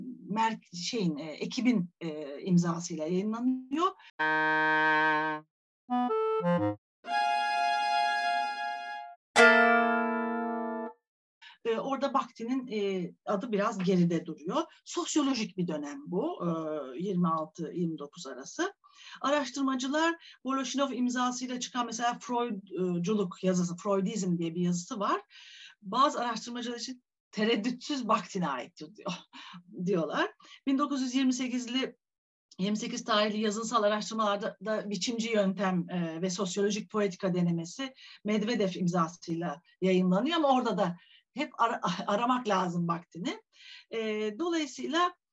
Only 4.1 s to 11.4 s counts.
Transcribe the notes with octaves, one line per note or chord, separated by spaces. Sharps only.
D#3
B3
A4
F3
G#2
F5 G#5
A#3 E4 A4 A5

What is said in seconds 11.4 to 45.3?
E, orada Bakhtin'in e, adı biraz geride duruyor. Sosyolojik bir dönem bu, e, 26-29 arası. Araştırmacılar Voloshinov imzasıyla çıkan mesela Freudculuk yazısı, Freudizm diye bir yazısı var. Bazı araştırmacılar için tereddütsüz Bakhtin'e ait diyor, diyorlar. 1928'li 28 tarihli yazınsal araştırmalarda da biçimci yöntem e, ve sosyolojik poetika denemesi Medvedev imzasıyla yayınlanıyor ama orada da hep ara, aramak lazım Bakhtin'i. E, dolayısıyla